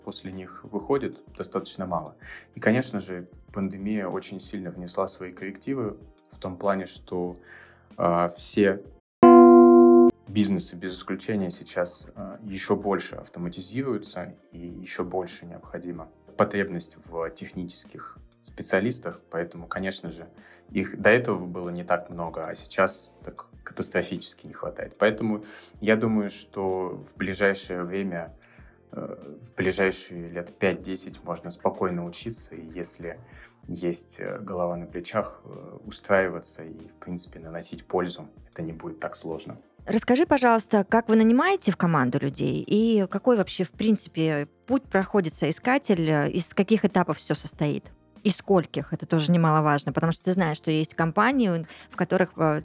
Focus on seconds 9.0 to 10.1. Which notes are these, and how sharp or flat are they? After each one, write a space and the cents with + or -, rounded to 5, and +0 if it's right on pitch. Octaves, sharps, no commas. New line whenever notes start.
B3 +0 F4 -15